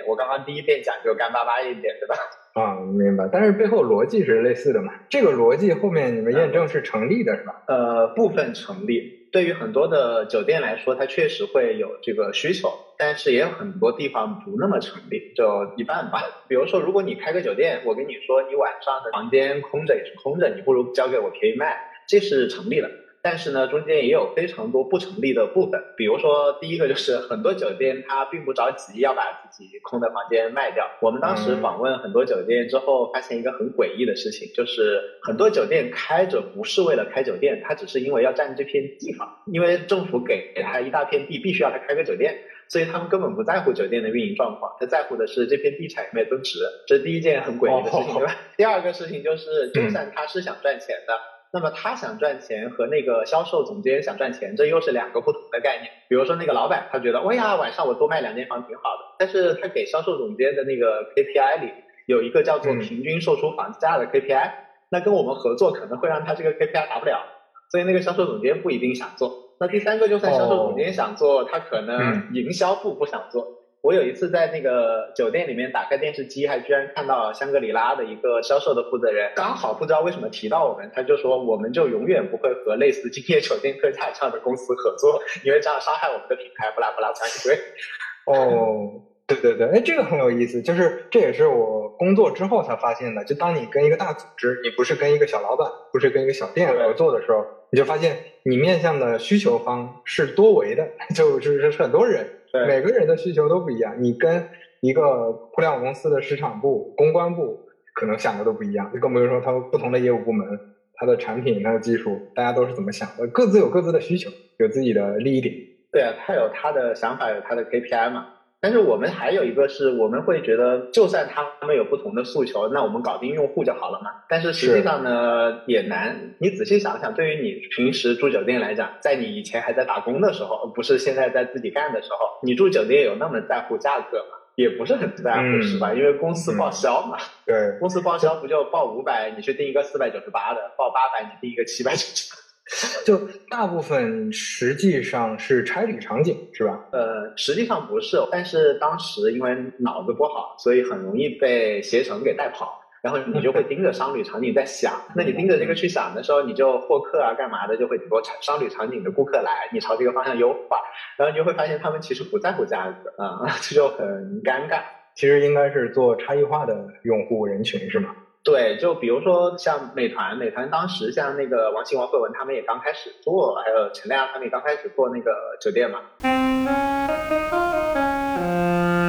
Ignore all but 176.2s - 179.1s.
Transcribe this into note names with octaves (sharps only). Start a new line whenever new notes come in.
C4
C#4
D#4
D#4
F4
D#4
C#4
F3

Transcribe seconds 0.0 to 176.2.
我刚刚第一遍讲就干巴巴一点，对吧？啊，明白。但是背后逻辑是类似的嘛？这个逻辑后面你们验证是成立的，是吧？呃，部分成立。对于很多的酒店来说，它确实会有这个需求，但是也有很多地方不那么成立，就一半吧。比如说，如果你开个酒店，我跟你说你晚上的房间空着也是空着，你不如交给我便宜卖，这是成立的。但是呢，中间也有非常多不成立的部分。比如说，第一个就是很多酒店它并不着急要把自己空的房间卖掉。我们当时访问很多酒店之后，发现一个很诡异的事情，就是很多酒店开着不是为了开酒店，它只是因为要占这片地方，因为政府给给他一大片地，必须要他开个酒店，所以他们根本不在乎酒店的运营状况，他在乎的是这片地产有没有增值。这是第一件很诡异的事情，对吧？第二个事情就是，就算他是想赚钱的。那么他想赚钱和那个销售总监想赚钱，这又是两个不同的概念。比如说那个老板，他觉得，哎呀，晚上我多卖两间房挺好的。但是他给销售总监的那个 KPI 里 有一个叫做平均售出房价的 KPI，那跟我们合作可能会让他这个 KPI 达不了，所以那个销售总监不一定想做。那第三个，就算销售总监想做，他可能营销部不想做。我有一次在那个酒店里面打开电视机，还居然看到香格里拉的一个销售的负责人，刚好不知道为什么提到我们，他就说我们就永远不会和类似今夜酒店特价这样的公司合作，因为这样伤害我们的品牌，不拉不拉不拉一堆。哦，对对对，哎，这个很有意思，就是这也是我工作之后才发现的。就当你跟一个大组织，你不是跟一个小老板，不是跟一个小店合作的时候，你就发现你面向的需求方是多维的， 就是是很多人。每个人的需求都不一样，你跟一个互联网公司的市场部、公关部可能想的都不一样，就更不用说他不同的业务部门、他的产品、他的技术，大家都是怎么想的？各自有各自的需求，有自己的利益点。对啊，他有他的想法，有他的 KPI 嘛。但是我们还有一个是，我们会觉得，就算他们有不同的诉求，那我们搞定用户就好了嘛。但是实际上呢，也难。你仔细想想，对于你平时住酒店来讲，在你以前还在打工的时候，不是现在在自己干的时候，你住酒店有那么在乎价格吗？也不是很在乎是吧？因为公司报销嘛。对，公司报销不就报五百，你去订一个四百九十八的；报八百，你订一个七百九十八。就大部分实际上是差旅场景，是吧？呃，实际上不是，但是当时因为脑子不好，所以很容易被携程给带跑。然后你就会盯着商旅场景在想， 那你盯着这个去想的时候，你就获客啊，干嘛的，就会很多商旅场景的顾客来，你朝这个方向优化，然后你就会发现他们其实不在乎价格啊， 这就很尴尬。其实应该是做差异化的用户人群是吗？对，就比如说像美团，美团当时像那个王兴、王慧文他们也刚开始做，还有陈亮他们也刚开始做那个酒店嘛，